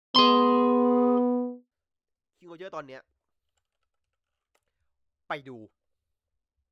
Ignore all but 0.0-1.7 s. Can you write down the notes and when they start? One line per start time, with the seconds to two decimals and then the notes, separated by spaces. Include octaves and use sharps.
0.16 B3 G#4 C6